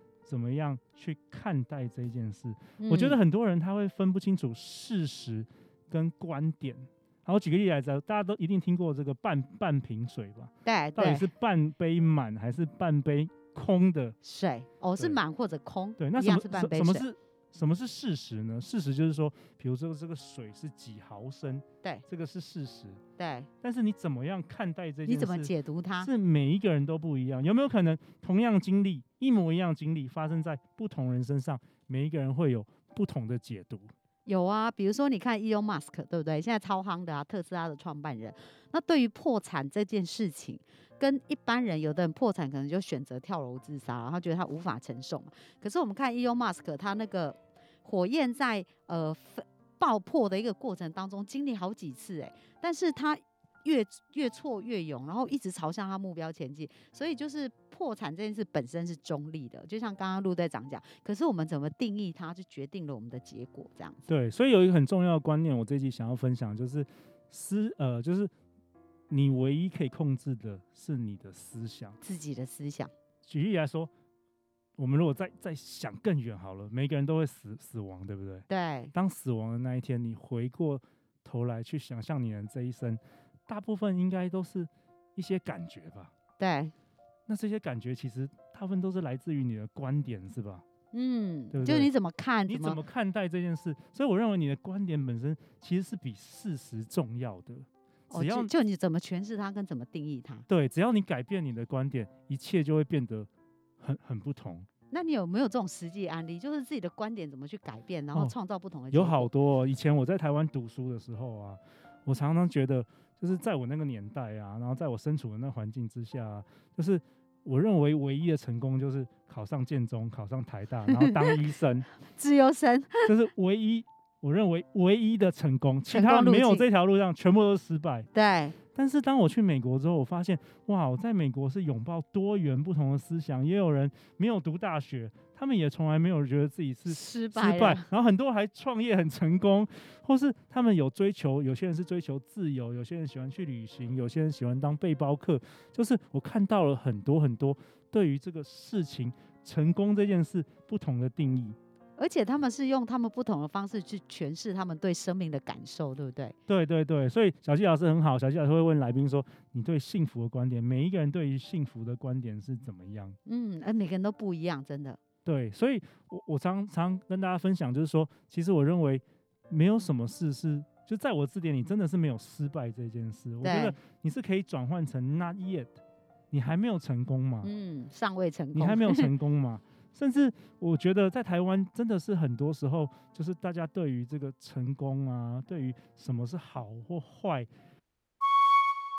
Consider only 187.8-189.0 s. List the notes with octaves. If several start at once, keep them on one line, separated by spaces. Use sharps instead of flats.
C#6